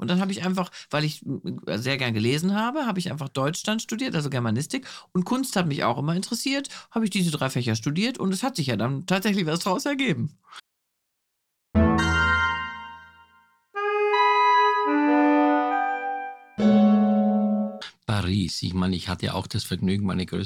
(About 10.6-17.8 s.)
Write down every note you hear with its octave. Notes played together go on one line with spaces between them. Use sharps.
E2 A3
A#5 C6 F6 G6
G#4
B5
D4
B3
G5
G#3 A3 A4 C5 C#5 F#5